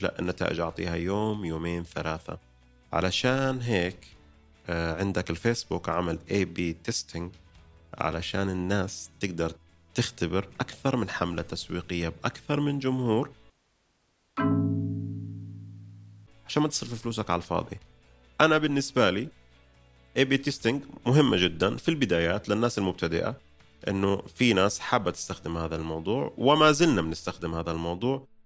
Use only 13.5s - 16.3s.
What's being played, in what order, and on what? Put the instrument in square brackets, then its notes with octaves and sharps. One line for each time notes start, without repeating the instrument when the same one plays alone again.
[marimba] G#2 E3 A3 C4 C#4 E6